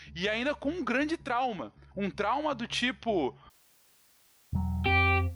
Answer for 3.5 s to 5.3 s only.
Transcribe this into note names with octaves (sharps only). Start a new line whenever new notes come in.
E1 F#3
F2 C4 G4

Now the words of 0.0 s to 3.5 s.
E ainda com um grande trauma. Um trauma do tipo.